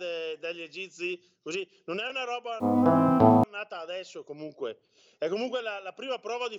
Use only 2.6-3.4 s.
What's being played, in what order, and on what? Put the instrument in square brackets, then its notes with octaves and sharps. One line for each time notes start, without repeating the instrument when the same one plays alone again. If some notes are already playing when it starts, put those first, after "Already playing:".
Already playing: [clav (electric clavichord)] G#2 [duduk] B3
[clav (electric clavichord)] E3 [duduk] C4
[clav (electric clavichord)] A2 [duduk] B3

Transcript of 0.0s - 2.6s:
de- degli egizi, così. Non è una roba